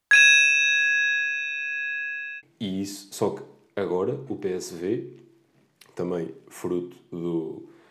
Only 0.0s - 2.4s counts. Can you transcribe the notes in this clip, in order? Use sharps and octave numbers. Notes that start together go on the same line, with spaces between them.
G#6 D#7 E7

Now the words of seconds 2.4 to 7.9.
E isso, só que agora o PSV, também fruto do,